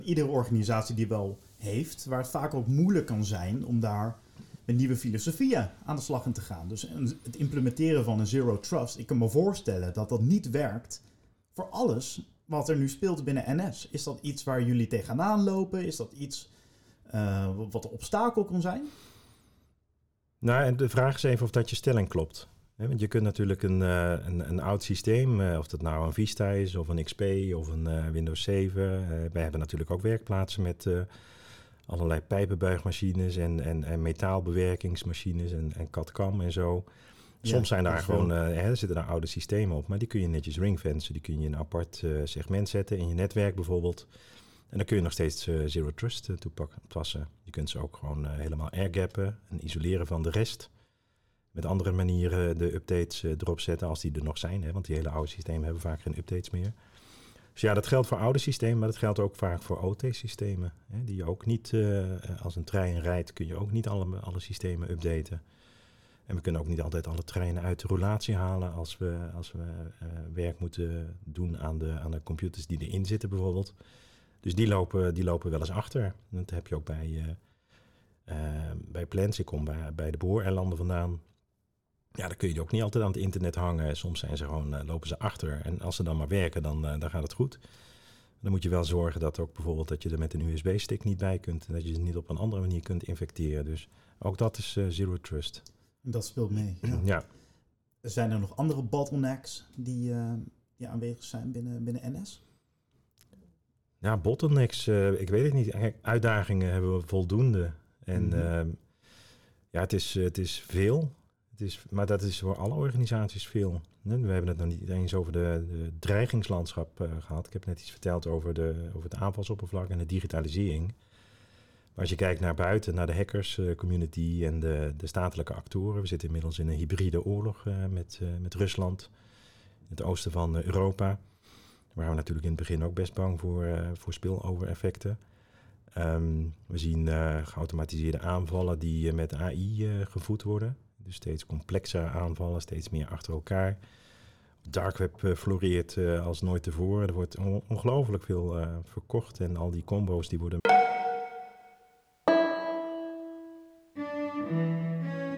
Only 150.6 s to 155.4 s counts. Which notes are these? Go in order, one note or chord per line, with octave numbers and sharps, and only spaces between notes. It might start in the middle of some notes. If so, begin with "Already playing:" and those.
A#4 F#5
E4
D4
E3
C#4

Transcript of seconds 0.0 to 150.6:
iedere organisatie die wel heeft, waar het vaak ook moeilijk kan zijn om daar met nieuwe filosofieën aan de slag in te gaan. Dus het implementeren van een zero trust, ik kan me voorstellen dat dat niet werkt voor alles wat er nu speelt binnen NS. Is dat iets waar jullie tegenaan lopen? Is dat iets uh, wat een obstakel kan zijn? Nou, en de vraag is even of dat je stelling klopt. want je kunt natuurlijk een, uh, een, een, oud systeem, uh, of dat nou een Vista is of een XP of een Windows 7. wij hebben natuurlijk ook werkplaatsen met allerlei pijpenbuigmachines en, en, en metaalbewerkingsmachines en, en CAD-CAM en zo. Soms zijn daar gewoon, uh, hè, zitten daar oude systemen op, maar die kun je netjes ringfencen. Die kun je in een apart uh, segment zetten in je netwerk bijvoorbeeld. En dan kun je nog steeds uh, Zero Trust toepassen. Je kunt ze ook gewoon helemaal airgappen en isoleren van de rest. Met andere manieren de updates erop zetten als die er nog zijn. Hè, want die hele oude systemen hebben vaak geen updates meer. Dus ja, dat geldt voor oude systemen, maar dat geldt ook vaak voor OT-systemen. Die je ook niet, als een trein rijdt, kun je ook niet alle, alle systemen updaten. En we kunnen ook niet altijd alle treinen uit de roulatie halen als we, als we uh, werk moeten doen aan de, aan de computers die erin zitten bijvoorbeeld. Dus die lopen, die lopen wel eens achter. Dat heb je ook bij, uh, bij plans. Ik kom bij, bij de booreilanden vandaan. Ja, dan kun je die ook niet altijd aan het internet hangen. Soms zijn ze gewoon, lopen ze achter. En als ze dan maar werken, dan, dan gaat het goed. Dan moet je wel zorgen dat ook bijvoorbeeld dat je er met een USB-stick niet bij kunt. En dat je ze niet op een andere manier kunt infecteren. Dus ook dat is zero trust. Dat speelt mee. Ja. ja. Zijn er nog andere bottlenecks die, uh, aanwezig zijn binnen, binnen NS? Ja, bottlenecks, uh, ik weet het niet. Uitdagingen hebben we voldoende. En mm -hmm. uh, ja, het is, het is veel. Maar dat is voor alle organisaties veel. We hebben het nog niet eens over de, de dreigingslandschap gehad. Ik heb net iets verteld over, de, over het aanvalsoppervlak en de digitalisering. Maar als je kijkt naar buiten, naar de hackers community en de, de statelijke actoren. We zitten inmiddels in een hybride oorlog uh, met, met Rusland. In het oosten van Europa. Waar we natuurlijk in het begin ook best bang voor, voor spillover-effecten. Um, we zien geautomatiseerde aanvallen die met AI gevoed worden. Dus steeds complexere aanvallen, steeds meer achter elkaar dark web uh, floreert uh, als nooit tevoren. Er wordt on ongelooflijk veel uh, verkocht en al die combo's die worden